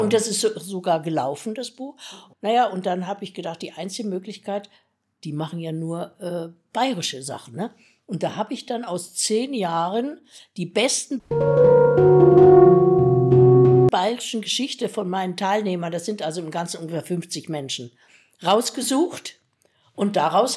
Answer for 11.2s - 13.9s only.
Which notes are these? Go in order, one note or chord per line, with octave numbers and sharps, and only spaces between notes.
D3 A#4
C#5
C5
B4
G3 A#4
D3 F#4
F4
G3
F#4
F4
F3
C3
C3 F#4
C3 F#4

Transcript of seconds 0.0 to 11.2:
Und das ist so, sogar gelaufen, das Buch. Naja, und dann habe ich gedacht, die einzige Möglichkeit, die machen ja nur äh, bayerische Sachen, ne? Und da habe ich dann aus zehn Jahren die besten